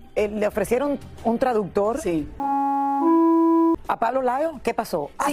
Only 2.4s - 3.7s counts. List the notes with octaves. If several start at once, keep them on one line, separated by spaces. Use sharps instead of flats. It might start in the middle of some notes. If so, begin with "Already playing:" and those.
Already playing: C#4
E4